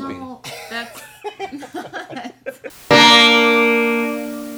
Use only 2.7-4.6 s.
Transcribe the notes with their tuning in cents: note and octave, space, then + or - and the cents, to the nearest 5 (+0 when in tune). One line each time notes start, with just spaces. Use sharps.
A#3 +0 D4 +0